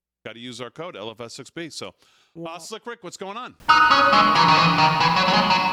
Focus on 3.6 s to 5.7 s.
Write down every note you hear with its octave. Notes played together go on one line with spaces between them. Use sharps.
D#4 D#6 F#6
C#4 D#6 F#6
G#3 C#6 E6
E3 A#5 C#6
D#3
E3
D#3
E3
F#3
F#3
G#3
F#3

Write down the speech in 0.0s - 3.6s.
got to use our code LFS6B. So, uh, Slick Rick, what's going on?